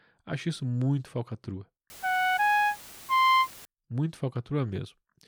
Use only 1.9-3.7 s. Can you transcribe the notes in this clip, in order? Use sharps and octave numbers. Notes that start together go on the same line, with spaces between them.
F#5
G#5
C6